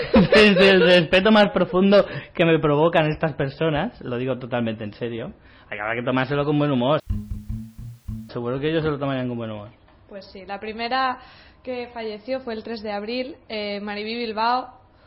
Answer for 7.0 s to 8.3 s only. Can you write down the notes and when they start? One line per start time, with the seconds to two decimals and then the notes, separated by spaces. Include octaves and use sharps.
7.10 G#2
7.31 G#2
7.49 A2
7.78 A#2
8.08 A2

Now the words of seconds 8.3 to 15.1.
Seguro que ellos se lo tomarían con buen humor. Pues sí, la primera que falleció fue el 3 de abril, eh, Mariví Bilbao,